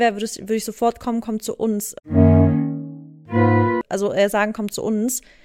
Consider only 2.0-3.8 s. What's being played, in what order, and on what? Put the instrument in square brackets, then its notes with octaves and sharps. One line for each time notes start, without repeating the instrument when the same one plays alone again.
[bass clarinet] F#2 [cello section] D#3 A#3 C#4
[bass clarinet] G#2 [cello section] A#3 F4 B4